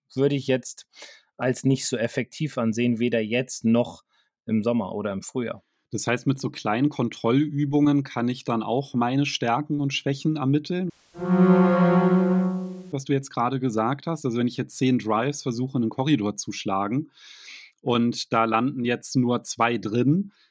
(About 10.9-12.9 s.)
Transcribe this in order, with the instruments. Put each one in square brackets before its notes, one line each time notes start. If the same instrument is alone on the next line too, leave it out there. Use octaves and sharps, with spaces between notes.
[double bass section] F3 F#3